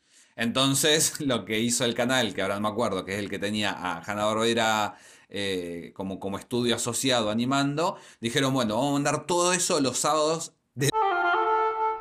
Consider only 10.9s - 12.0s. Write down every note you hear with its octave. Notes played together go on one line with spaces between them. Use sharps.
A4
G4
F4
F4
A4
A4
A4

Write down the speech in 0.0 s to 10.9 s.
Entonces, lo que hizo el canal, que ahora no me acuerdo, que es el que tenía a Hanna Barbera como, como estudio asociado animando, dijeron, bueno, vamos a mandar todo eso los sábados de